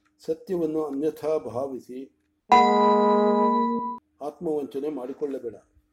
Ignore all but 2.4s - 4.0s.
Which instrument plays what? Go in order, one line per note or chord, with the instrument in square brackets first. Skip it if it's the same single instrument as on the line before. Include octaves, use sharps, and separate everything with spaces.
[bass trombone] G#3 [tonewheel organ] A#3 [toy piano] F#5 [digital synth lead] B5